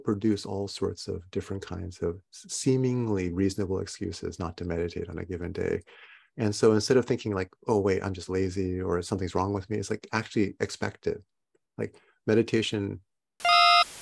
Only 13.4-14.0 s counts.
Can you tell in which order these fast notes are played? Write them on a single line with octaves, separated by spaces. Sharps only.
F5 D#6 E6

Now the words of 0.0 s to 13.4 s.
produce all sorts of different kinds of seemingly reasonable excuses not to meditate on a given day and so instead of thinking like, oh, wait, I'm just lazy or something's wrong with me, it's like actually expected. Like meditation